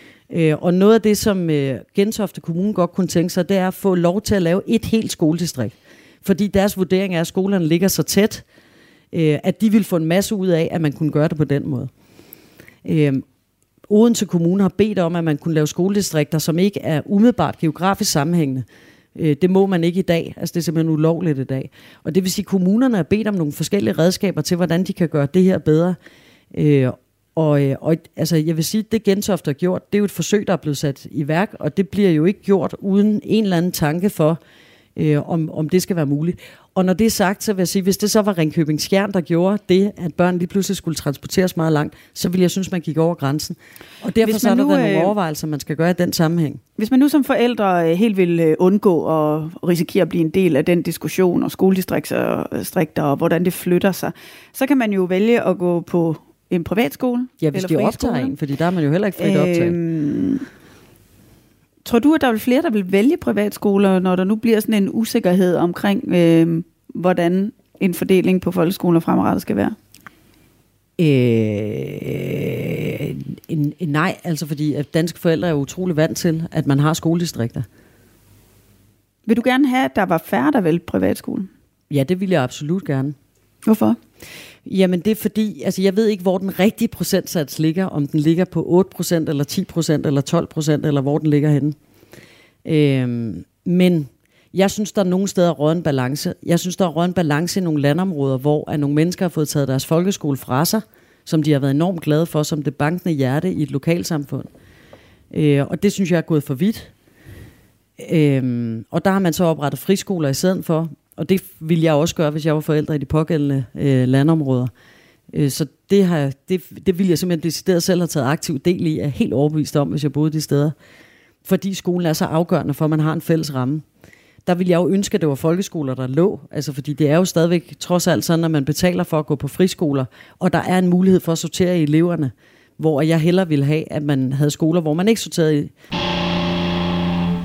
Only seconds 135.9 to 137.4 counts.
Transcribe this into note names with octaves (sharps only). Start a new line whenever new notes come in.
F2 F3 D4